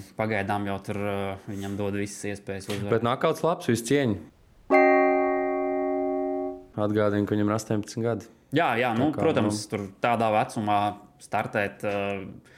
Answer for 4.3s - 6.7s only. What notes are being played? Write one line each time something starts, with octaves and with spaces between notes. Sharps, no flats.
C#4 F#4 D#5 G5 C7